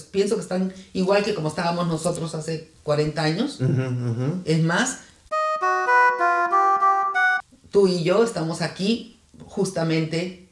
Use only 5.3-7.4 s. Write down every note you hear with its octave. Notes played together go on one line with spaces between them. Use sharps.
D#5
F#4
B4
F4
G4
G4
F#5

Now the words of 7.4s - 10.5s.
tú y yo estamos aquí justamente